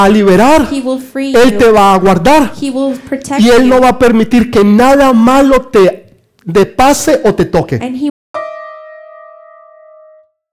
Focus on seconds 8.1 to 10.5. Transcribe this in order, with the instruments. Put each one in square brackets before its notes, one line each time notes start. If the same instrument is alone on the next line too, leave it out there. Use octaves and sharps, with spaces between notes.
[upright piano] D#5 E5 D6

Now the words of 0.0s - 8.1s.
a liberar, Él te va a guardar. Y Él no va a permitir que nada malo te de pase o te toque. and He